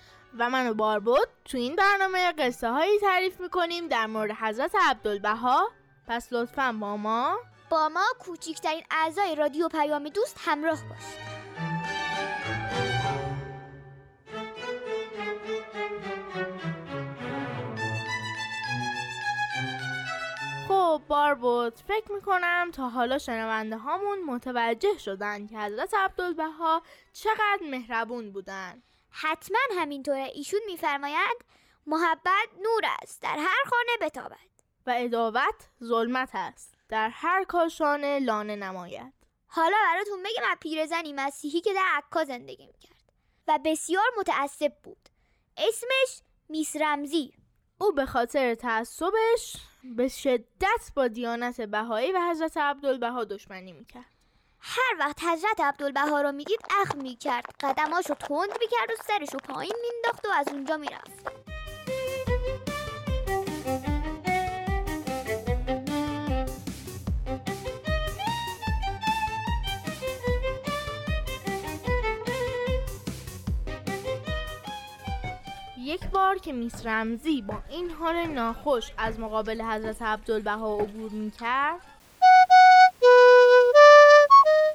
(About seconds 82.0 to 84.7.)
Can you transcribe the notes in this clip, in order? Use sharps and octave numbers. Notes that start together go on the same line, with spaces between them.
F#5
F#5
B4
D5
C#6
D#5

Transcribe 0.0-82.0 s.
و من و باربود تو این برنامه قصه هایی تعریف می‌کنیم در مورد حضرت عبدالبها. پس لطفا با ما با ما کوچکترین اعضای رادیو پیام دوست همراه باش. خب باربود فکر می‌کنم تا حالا شنونده هامون متوجه شدن که حضرت عبدالبها چقدر مهربون بودن. حتما همینطوره. ایشون میفرمایند محبت نور است. در هر خانه بتابد. و اداوت ظلمت است. در هر کاشانه لانه نماید. حالا براتون بگم از پیرزنی مسیحی که در عکا زندگی می‌کرد. و بسیار متعصب بود. اسمش میس رمزی. او به خاطر تعصبش به شدت با دیانت بهایی و حضرت عبدالبها دشمنی می‌کرد. هر وقت حضرت عبدالبها رو می‌دید اخ می‌کرد. قدماشو تند می‌کرد و سرشو پایین مینداخت و از اونجا می‌رفت. یک بار که میس رمزی با این حال ناخوش از مقابل حضرت عبدالبها عبور می‌کرد